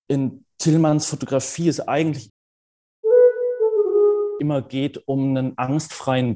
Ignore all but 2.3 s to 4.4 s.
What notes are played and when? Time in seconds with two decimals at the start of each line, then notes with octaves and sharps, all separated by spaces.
3.04 A4
3.11 B4
3.59 A4
3.76 G#4
3.85 F#4
3.91 G#4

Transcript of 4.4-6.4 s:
immer geht um einen angstfreien